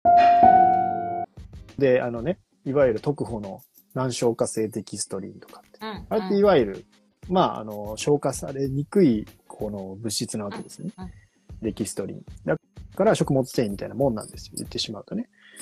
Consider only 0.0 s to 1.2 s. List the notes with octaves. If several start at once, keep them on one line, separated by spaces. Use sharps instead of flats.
F5
F#5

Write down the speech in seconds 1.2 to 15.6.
で、あのね、いわゆる特保の難消化性デキストリンとかって。うんあれっていわゆる、まあ、あの、消化されにくい、この物質なわけですねうんうん。デキストリン。だから食物繊維みたいなもんなんですよ。言ってしまうとね。